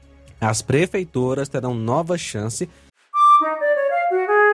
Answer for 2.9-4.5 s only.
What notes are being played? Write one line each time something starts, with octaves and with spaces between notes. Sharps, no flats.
D6
D#4
D5
C#5
F5
F#4
G#4